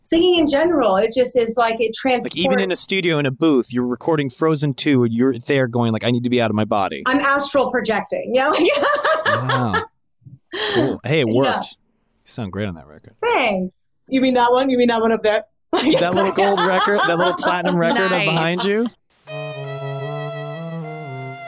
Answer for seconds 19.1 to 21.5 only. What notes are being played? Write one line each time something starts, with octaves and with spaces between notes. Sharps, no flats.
D3 D#5
C#3
E5
C#3
C#3
D3
D3
E3
E3
D#3 F5
C3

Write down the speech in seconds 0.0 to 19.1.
singing in general it just is like it transports Like even in a studio in a booth, you're recording Frozen 2 and you're there going like I need to be out of my body. i'm astral projecting yeah Wow. Cool. Hey, it worked. You sound great on that record. thanks you mean that one you mean that one up there That little gold record, that little platinum record up behind you.